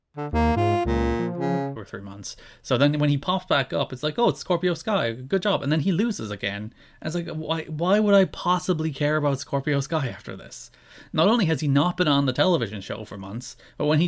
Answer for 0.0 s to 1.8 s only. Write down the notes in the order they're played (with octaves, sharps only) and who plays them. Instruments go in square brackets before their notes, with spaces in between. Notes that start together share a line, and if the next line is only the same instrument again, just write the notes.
[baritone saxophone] D3
[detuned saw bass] D#2 [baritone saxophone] A#3
[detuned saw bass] G#2 [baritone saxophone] F4
[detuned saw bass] C#2 [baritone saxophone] A#2
[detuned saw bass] F3
[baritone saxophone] C#3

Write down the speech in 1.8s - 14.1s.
or three months. So then when he pops back up, it's like, oh, it's Scorpio Sky, good job. And then he loses again. And it's like, why? Why would I possibly care about Scorpio Sky after this? Not only has he not been on the television show for months, but when he